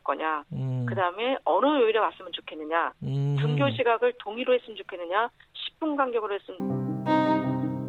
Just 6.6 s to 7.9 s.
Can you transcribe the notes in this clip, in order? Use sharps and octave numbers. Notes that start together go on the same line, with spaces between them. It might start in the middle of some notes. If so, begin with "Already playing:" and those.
Already playing: G3 C4
C3
D#3
C4 D#4
G3
C3
D#3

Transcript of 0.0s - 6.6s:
거냐. 음. 그다음에 어느 요일에 왔으면 좋겠느냐. 음. 등교 시각을 동의로 했으면 좋겠느냐. 10분 간격으로 했으면